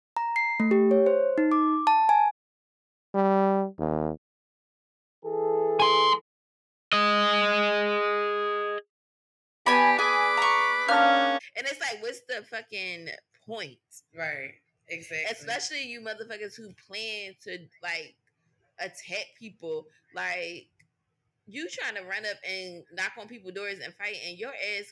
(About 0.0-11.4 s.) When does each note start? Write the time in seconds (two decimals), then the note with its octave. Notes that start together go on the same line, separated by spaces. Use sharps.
0.17 A#5
0.36 C7
0.60 A3
0.71 G4
0.91 C#5
1.06 C5
1.38 D#4
1.52 D6
1.87 A5
2.09 G#5
3.14 G3
3.78 D#2
5.25 E3 G#4 A4
5.80 G#5 C6
6.93 G#4 D#5
9.66 B3 G4 D5 G#5 A5 B5
9.99 G#4 B4 G#5 D6
10.37 A#5 C#6
10.88 A#3 C#4 D4 F6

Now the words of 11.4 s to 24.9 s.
and it's like what's the fucking point? Right. Exactly. Especially you motherfuckers who plan to like attack people. Like you trying to run up and knock on people's doors and fight and your ass